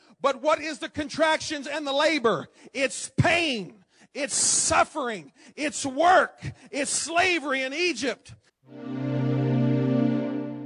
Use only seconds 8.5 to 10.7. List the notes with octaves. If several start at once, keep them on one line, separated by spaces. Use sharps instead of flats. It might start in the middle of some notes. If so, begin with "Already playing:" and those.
C3 A#3 D4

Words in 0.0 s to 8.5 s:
But what is the contractions and the labor? It's pain. It's suffering. It's work. It's slavery in Egypt.